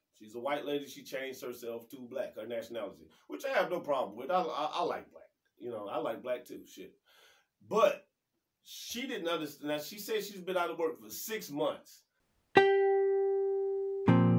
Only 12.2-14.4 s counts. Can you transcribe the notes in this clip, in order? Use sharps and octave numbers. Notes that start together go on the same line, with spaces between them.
G4 G5
A#2 F3 C4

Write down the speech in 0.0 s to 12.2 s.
She's a white lady. She changed herself to black, her nationality, which I have no problem with. I, I, I like black. You know, I like black too. Shit. But she didn't understand. Now, she said she's been out of work for six months.